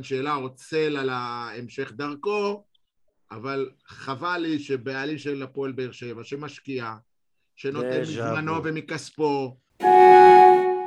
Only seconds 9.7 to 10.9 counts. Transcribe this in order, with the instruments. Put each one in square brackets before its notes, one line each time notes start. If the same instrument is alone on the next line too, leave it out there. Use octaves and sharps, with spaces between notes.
[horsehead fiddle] F#4 [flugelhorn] F#5 [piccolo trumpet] G#5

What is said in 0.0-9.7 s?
שאלה או צל על המשך דרכו, אבל חבל לי שבעלים של הפועל באר שבע, שמשקיע, שנותן מזמנו. ומכספו,